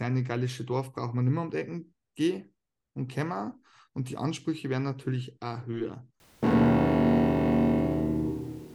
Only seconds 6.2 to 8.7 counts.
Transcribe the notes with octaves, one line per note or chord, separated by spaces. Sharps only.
F#1 D#2 B2